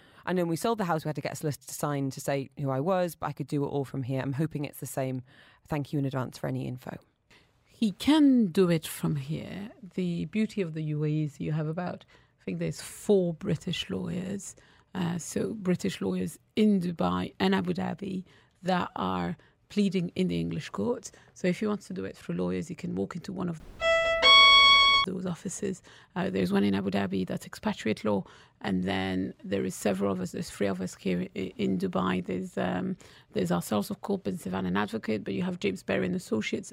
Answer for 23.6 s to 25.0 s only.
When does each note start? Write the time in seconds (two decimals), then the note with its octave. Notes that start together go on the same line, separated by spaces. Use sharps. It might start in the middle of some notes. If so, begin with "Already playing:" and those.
23.81 E5
24.23 C#6